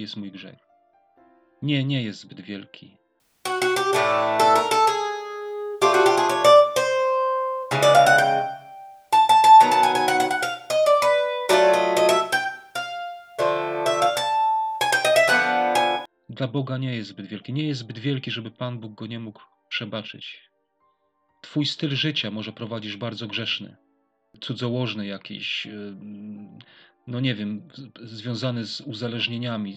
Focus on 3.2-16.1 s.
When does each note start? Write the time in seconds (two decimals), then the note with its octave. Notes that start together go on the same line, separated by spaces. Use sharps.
3.45 F#4
3.62 F#4
3.76 G4
3.93 A2 E3 A3 D4
4.40 A4
4.56 A#4
4.71 A4
4.87 G#4
5.82 F3 A3 D4 F4 G4
5.94 F#4
6.06 G4
6.18 G#4
6.29 C#5
6.44 D5
6.76 C5
7.71 C#3 E3 G#3
7.83 D5
7.95 F5
8.06 F#5
8.18 G5
9.13 A5
9.29 A5
9.44 A5
9.60 D#3 F#3 B3 A#5
9.72 A5
9.83 G#5
9.95 G#5
10.08 F#5
10.20 F#5
10.31 F#5
10.43 F5
10.70 D#5
10.86 D5
11.02 B4
11.49 F#3 A3 D4 F4 D5
11.74 D#5
11.97 D#5
12.09 E5
12.32 G5
12.75 F5
13.39 D3 F3 A3
13.86 E5
14.02 F5
14.17 A5
14.81 G#5
14.92 G5
15.05 D#5
15.16 E5
15.27 D3 F3 B3 F#5
15.75 G#5